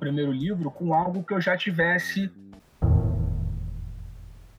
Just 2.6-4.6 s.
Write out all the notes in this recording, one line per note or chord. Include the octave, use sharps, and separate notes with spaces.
F1 E2 A2 D#3